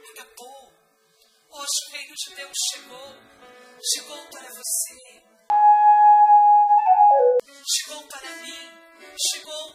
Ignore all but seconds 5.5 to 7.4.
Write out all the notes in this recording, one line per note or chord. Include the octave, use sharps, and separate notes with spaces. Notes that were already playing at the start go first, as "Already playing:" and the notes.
Already playing: G#5
G#5
G#5
A5
F#5
G#5
C#5
B4